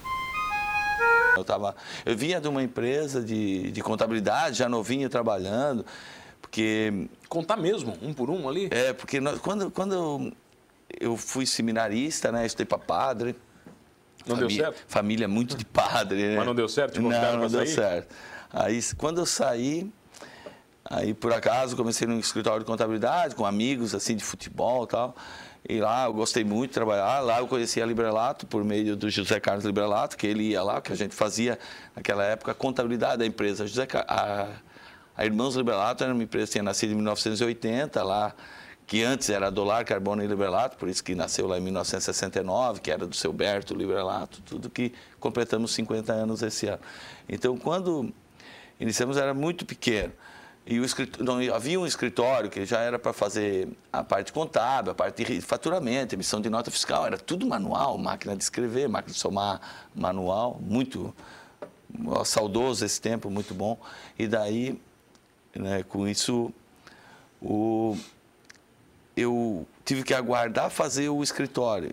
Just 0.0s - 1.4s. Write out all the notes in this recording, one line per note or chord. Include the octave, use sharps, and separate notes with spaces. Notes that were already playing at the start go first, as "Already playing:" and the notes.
C6
D#6
G#5
G#5
A#4
B4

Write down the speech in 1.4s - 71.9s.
Eu, tava, eu vinha de uma empresa de, de contabilidade, já novinho trabalhando, porque... Contar mesmo, um por um ali? É, porque nós, quando, quando eu, eu fui seminarista, né? Estudei para padre. Não família, deu certo? Família muito de padre, né? Mas não deu certo? Não, não deu certo. Aí, quando eu saí Aí, por acaso, comecei num escritório de contabilidade, com amigos, assim, de futebol e tal. E lá eu gostei muito de trabalhar. Lá eu conheci a Librelato por meio do José Carlos Librelato, que ele ia lá, que a gente fazia, naquela época, a contabilidade da empresa. José, a Irmãos Librelato era uma empresa que tinha nascido em 1980, lá, que antes era Dolar, Carbono e Librelato, por isso que nasceu lá em 1969, que era do seu Berto Librelato, tudo que completamos 50 anos esse ano. Então, quando iniciamos, era muito pequeno. E o não, havia um escritório que já era para fazer a parte contábil, a parte de faturamento, emissão de nota fiscal, era tudo manual, máquina de escrever, máquina de somar manual, muito saudoso esse tempo, muito bom. E daí, né, com isso, o, eu tive que aguardar fazer o escritório.